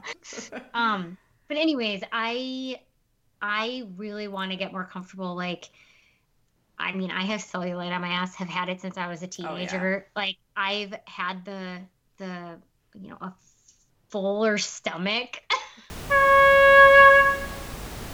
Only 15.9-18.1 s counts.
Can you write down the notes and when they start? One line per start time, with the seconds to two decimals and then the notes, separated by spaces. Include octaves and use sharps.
16.13 C#5